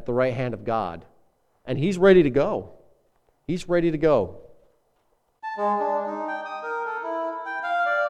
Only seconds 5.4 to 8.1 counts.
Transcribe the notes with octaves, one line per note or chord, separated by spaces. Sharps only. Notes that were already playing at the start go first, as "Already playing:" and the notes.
A5
G#3
D4
D#4
G5
D#6
A#4
A4
E4
G5
F5
D5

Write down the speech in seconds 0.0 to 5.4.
the right hand of God. And he's ready to go. He's ready to go.